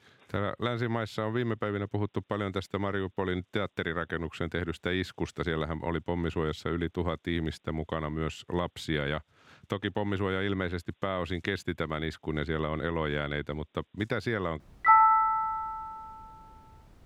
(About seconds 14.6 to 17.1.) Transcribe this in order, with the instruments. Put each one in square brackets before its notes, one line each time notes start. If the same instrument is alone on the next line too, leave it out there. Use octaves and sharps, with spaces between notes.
[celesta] A5 E6 B6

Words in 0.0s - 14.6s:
Täällä länsimaissa on viime päivinä puhuttu paljon tästä Mariupolin teatterirakennuksen tehdystä iskusta. Siellähän oli pommisuojassa yli tuhat ihmistä mukana myös lapsia ja toki pommisuoja ilmeisesti pääosin kesti tämän iskun ja siellä on elojääneitä, mutta mitä siellä on